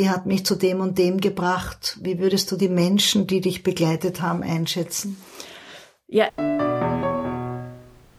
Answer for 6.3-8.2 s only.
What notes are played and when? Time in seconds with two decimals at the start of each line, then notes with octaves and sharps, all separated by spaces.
6.38 D3 E5
6.59 B2 D5
6.82 E2
7.03 E2 C#5
7.25 B2